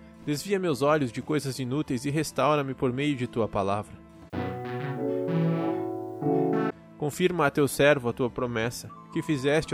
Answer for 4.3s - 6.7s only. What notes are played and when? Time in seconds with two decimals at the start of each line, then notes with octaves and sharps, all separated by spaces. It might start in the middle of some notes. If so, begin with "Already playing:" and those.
4.33 F#2 B2 B3 F#4 B4
4.65 B2
4.80 C#3
4.95 B2 A3 C#4 F#4
5.28 E3
5.58 A2 A3 F#4
6.21 C#3 E3 A3 F#4
6.53 A3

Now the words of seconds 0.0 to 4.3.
Desvia meus olhos de coisas inúteis e restaura-me por meio de tua palavra.